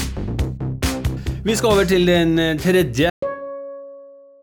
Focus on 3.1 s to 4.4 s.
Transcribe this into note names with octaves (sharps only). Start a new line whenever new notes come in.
C#5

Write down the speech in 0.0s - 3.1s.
Vi skal over til den eh, tredje